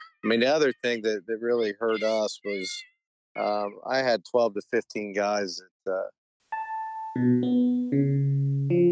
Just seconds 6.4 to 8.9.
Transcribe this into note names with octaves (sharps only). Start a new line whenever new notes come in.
A5
B2
B3
C#3
F3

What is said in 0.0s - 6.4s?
I mean, the other thing that, that really hurt us was um, I had 12 to 15 guys that uh,